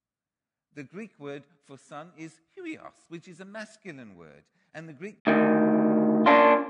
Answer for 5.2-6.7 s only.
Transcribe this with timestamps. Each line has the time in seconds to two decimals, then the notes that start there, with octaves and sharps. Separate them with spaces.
5.27 D2 D#3
6.26 A#3 C#4 D4 F4